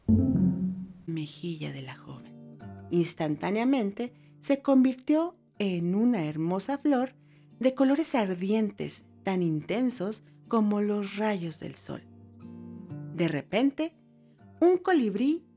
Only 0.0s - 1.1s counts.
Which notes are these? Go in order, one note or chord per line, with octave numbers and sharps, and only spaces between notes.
F#2 A3
C4
C#3
E3
F#3